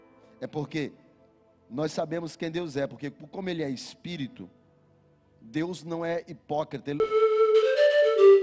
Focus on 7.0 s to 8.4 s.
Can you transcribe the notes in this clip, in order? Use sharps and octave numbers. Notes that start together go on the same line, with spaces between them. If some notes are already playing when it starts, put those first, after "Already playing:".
Already playing: A4
A4
C5
D5
D5
A4
G4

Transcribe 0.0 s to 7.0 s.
É porque nós sabemos quem Deus é, porque como Ele é Espírito, Deus não é hipócrita, Ele